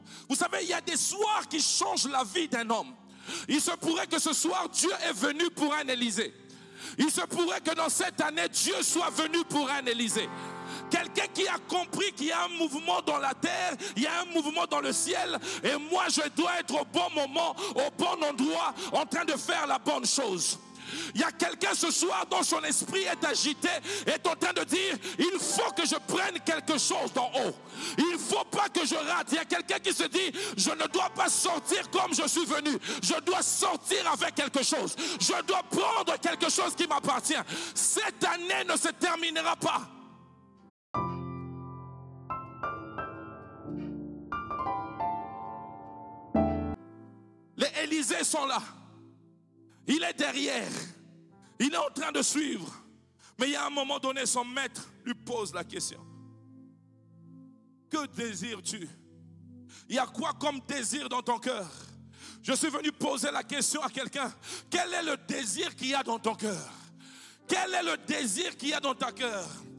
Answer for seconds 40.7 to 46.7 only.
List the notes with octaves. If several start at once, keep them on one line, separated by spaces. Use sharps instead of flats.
F2 C3 F3 B5 D6
C6 E6
D6 F6
E6 G6
D2 D3 F3
D6 F6
D6
C6
G5 B5
F5 A5
E2 D3 A3 E5 G5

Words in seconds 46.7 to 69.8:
Les Élysées sont là. Il est derrière. Il est en train de suivre. Mais il y a un moment donné, son maître lui pose la question. Que désires-tu? Il y a quoi comme désir dans ton cœur? Je suis venu poser la question à quelqu'un. Quel est le désir qu'il y a dans ton cœur? Quel est le désir qu'il y a dans ta cœur?